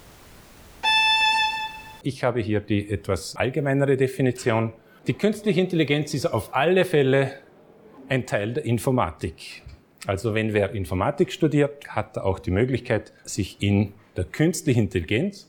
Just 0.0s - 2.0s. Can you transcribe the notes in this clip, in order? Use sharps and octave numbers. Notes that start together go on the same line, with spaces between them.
A5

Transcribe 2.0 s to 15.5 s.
Ich habe hier die etwas allgemeinere Definition. Die künstliche Intelligenz ist auf alle Fälle ein Teil der Informatik. Also wenn wer Informatik studiert, hat er auch die Möglichkeit, sich in der künstlichen Intelligenz,